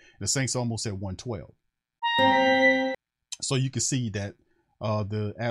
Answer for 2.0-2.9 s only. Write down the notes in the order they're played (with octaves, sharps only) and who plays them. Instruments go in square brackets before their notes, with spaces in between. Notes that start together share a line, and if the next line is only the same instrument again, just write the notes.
[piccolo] A#5
[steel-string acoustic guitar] C4
[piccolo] B6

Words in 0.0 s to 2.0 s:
The Saints almost at 112.